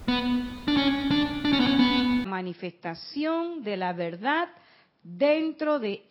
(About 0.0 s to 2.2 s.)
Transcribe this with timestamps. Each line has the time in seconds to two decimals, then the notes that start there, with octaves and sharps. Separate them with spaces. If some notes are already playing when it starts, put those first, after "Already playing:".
0.08 B3
0.68 D4
0.77 C#4
1.11 D4
1.45 D4
1.53 C#4
1.60 B3
1.67 C#4
1.79 B3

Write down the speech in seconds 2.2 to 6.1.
manifestación de la verdad dentro de